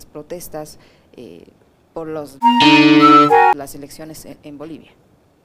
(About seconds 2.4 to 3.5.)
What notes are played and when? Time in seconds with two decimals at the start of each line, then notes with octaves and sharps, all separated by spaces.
2.42 B3 A#5
2.62 D3 D#4
3.01 E6
3.30 F#4 A#4 G5 G#5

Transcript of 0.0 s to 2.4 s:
protestas por los,